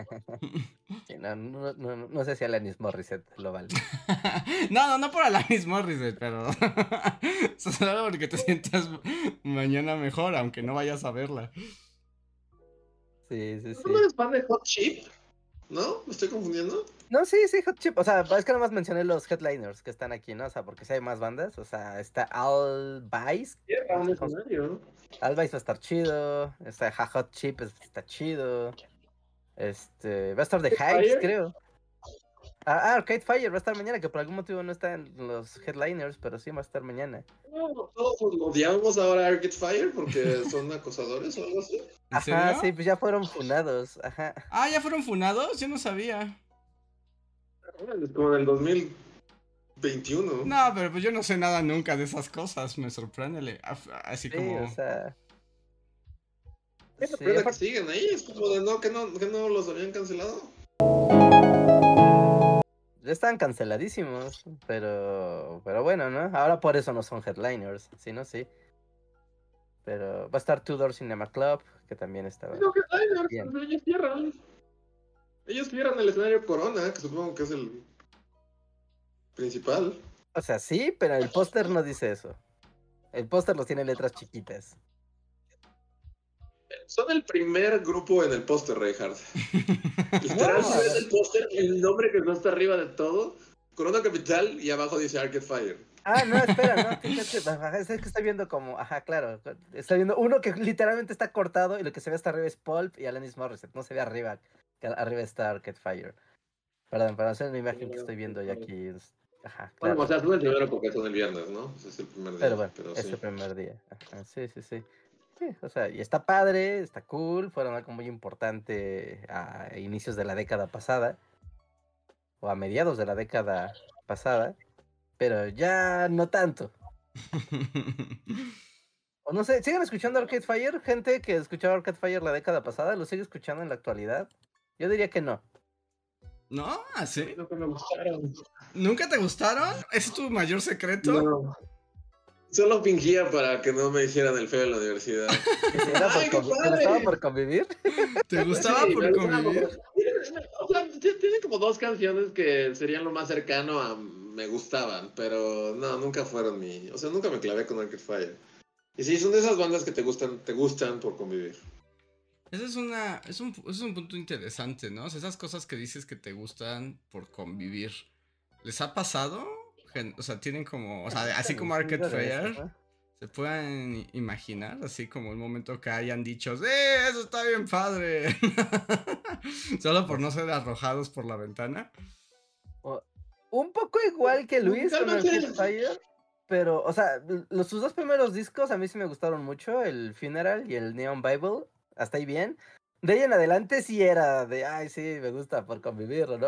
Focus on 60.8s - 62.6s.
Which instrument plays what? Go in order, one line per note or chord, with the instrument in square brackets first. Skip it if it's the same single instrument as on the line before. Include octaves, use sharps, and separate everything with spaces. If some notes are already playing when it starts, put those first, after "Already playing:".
Already playing: [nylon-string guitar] E2 C#3 E3 A3 D#4 E5
G#2 D#3 G#3 C#4 E4 F#5
G#5
G#5
F#5
F#5
E5
G#5
C#3 E3 A3 E4 G#5
G#5